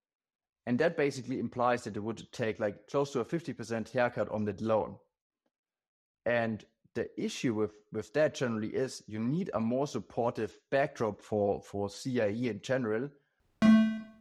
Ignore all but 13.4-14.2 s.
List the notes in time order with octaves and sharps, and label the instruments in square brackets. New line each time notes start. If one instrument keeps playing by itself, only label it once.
[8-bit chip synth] A3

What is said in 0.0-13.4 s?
And that basically implies that it would take like close to a 50% haircut on that loan. And the issue with, with that generally is you need a more supportive backdrop for, for CRE in general.